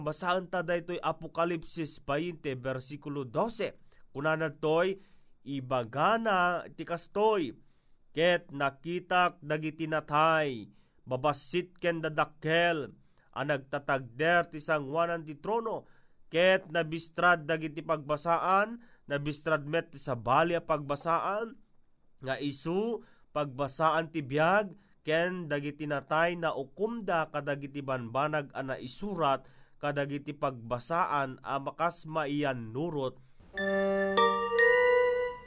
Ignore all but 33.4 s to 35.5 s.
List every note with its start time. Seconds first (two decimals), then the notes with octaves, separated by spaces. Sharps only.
33.57 G3 A6
34.17 A#4 D6
34.59 B4 A#6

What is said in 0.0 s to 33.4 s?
basaan ta daytoy Apokalipsis 20, versikulo 12. Kuna toy, ibagana ti kastoy, ket nakitak dagiti natay, babasit ken dadakkel, ang nagtatagder ti sangwanan ti trono, ket nabistrad dagiti pagbasaan, nabistrad met sa balya pagbasaan, nga isu pagbasaan ti biyag, ken dagiti natay na ukumda kadagiti banbanag ana isurat kadagiti pagbasaan a makas maiyan nurot